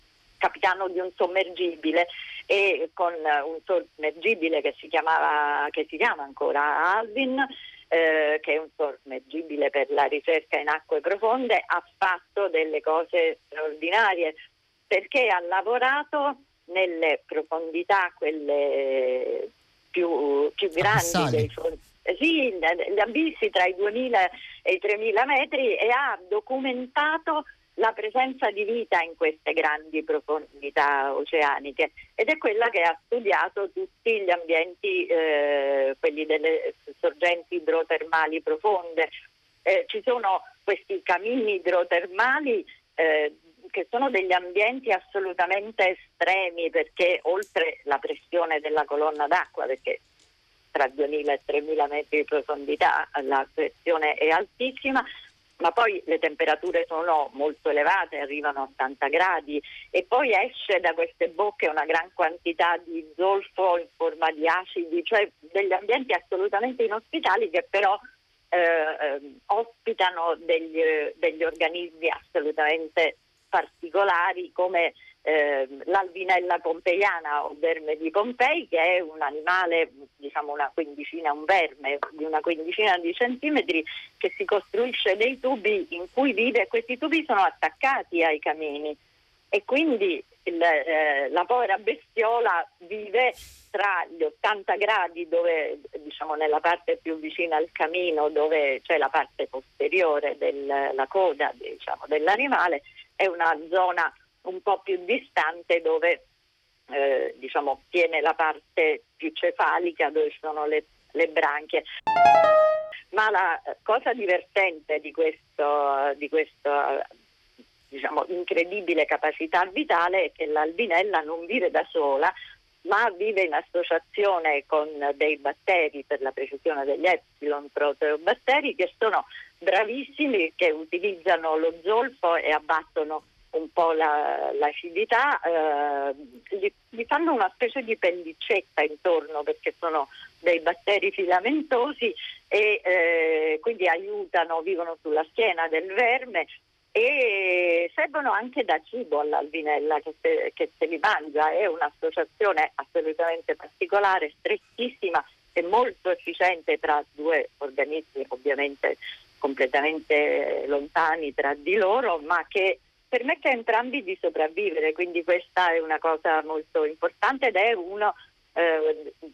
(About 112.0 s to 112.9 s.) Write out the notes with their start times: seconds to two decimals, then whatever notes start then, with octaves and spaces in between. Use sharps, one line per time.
112.07 A5
112.16 F5
112.25 G#5
112.35 E5
112.44 D#5